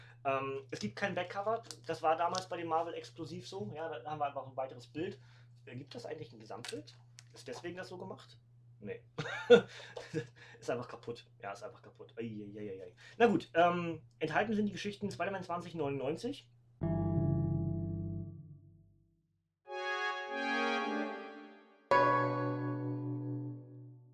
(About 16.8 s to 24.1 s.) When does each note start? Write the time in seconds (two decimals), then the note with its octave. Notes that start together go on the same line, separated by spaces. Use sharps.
16.81 G1 E3
17.17 C#3
19.67 F#4 G#4 C#5 G#5
20.29 A#3 C#4 G#4 C#5 G5 G#5
20.79 A3 D4 G4
21.91 B2 D4 B4 C#5